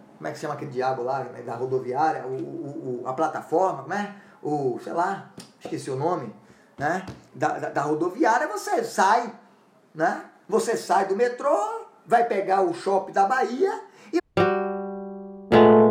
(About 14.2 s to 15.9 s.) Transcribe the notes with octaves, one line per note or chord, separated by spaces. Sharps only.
G3 F#4
A#2 G#3 A3 B3